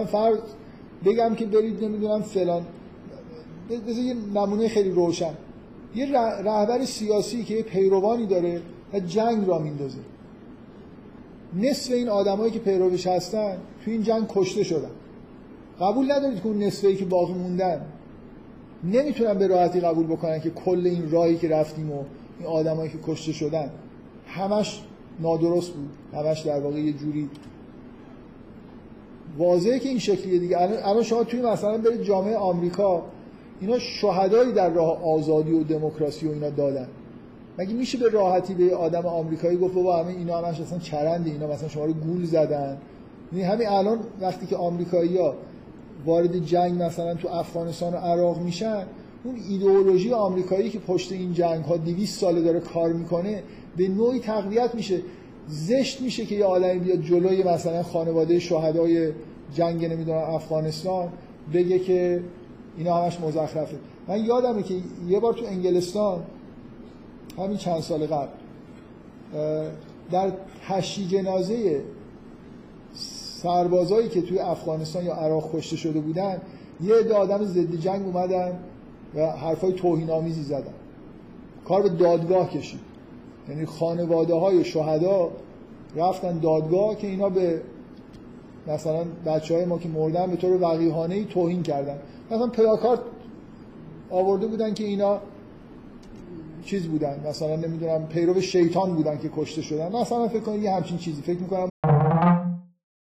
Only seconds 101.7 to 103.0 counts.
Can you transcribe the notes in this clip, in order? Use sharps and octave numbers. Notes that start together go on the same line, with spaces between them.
D#3
D3
D#3
E3
F3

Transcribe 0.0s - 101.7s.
فرض بگم که برید نمی‌دونم فلان بذار یه نمونه خیلی روشن. یه ره- رهبر سیاسی که یه پیروانی داره و جنگ را میندازه. نصف این آدمایی که پیروش هستن تو این جنگ کشته شدن. قبول ندارید که اون نصفی که باقی موندن نمی‌تونن به راحتی قبول بکنن که کل این راهی که رفتیم و این آدمایی که کشته شدن همش نادرست بود. همش در واقع یه جوری واضحه که این شکلیه دیگه. الان شما توی مثلا برید جامعه آمریکا اینا شهدایی در راه آزادی و دموکراسی و اینا دادن. مگه میشه به راحتی به آدم آمریکایی گفت بابا همه اینا همش اصلا چرند اینا مثلا شما رو گول زدن؟ یعنی همین الان وقتی که آمریکایی‌ها وارد جنگ مثلا تو افغانستان و عراق میشن اون ایدئولوژی آمریکایی که پشت این جنگ ها 200 ساله داره کار می‌کنه به نوعی تقویت میشه. زشت میشه که یه آدمی بیاد جلوی مثلا خانواده شهدای جنگ نمی‌دونم افغانستان بگه که اینا همش مزخرفه. من یادمه که یه بار تو انگلستان همین چند سال قبل در تشییع جنازه سربازایی که توی افغانستان یا عراق کشته شده بودن یه عده آدم ضد جنگ اومدن و حرفای توهین آمیزی زدن کار به دادگاه کشید. یعنی خانواده های شهدا رفتن دادگاه که اینا به مثلا بچه های ما که مردن به طور وقیحانه ای توهین کردن. مثلا پلاکارد آورده بودن که اینا چیز بودن. مثلا نمی‌دونم پیرو شیطان بودن که کشته شدن. مثلا فکر کنید یه همچین چیزی. فکر می‌کنم